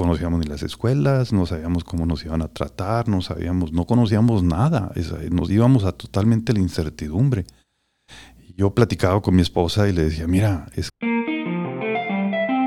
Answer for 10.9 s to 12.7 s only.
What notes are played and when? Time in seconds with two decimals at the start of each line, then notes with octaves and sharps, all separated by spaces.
11.02 A#3
11.27 D#4
11.46 F3
11.65 C3
11.81 A3
11.95 F5
12.09 G3
12.33 E5
12.49 C4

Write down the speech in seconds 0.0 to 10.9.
conocíamos ni las escuelas, no sabíamos cómo nos iban a tratar, no sabíamos, no conocíamos nada, nos íbamos a totalmente la incertidumbre. Yo platicaba con mi esposa y le decía, mira, es